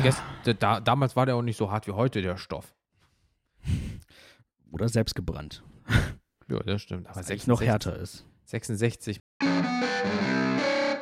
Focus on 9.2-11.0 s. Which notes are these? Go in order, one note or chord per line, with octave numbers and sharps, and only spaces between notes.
F3 C#4
B3
B4 G5
G2 G#3
C3 G3
D4 C#5